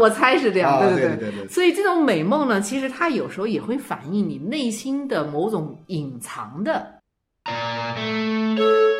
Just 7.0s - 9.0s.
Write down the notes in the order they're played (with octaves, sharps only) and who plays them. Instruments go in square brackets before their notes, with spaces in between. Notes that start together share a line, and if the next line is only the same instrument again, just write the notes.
[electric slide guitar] A#2 D5 A#5
A3
[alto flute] A4 [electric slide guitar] C#5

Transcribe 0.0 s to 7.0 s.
我猜是这样，对对对对。所以这种美梦呢，其实它有时候也会反映你内心的某种隐藏的。